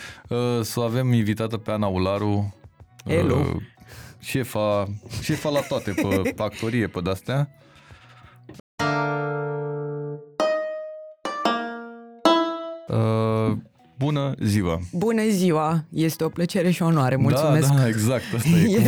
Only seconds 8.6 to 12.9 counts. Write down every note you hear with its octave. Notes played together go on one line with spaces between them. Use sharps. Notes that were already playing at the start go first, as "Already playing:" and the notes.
D3 A#3 A#4
D#5
D5
A#3
E4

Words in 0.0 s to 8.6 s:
uh, să avem invitată pe Ana Ularu, Hello. Uh, șefa, șefa la toate, pe, pe actorie, pe de-astea.